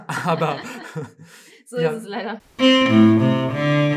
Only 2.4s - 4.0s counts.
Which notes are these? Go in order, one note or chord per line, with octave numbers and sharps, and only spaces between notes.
C4
A2
C3
D3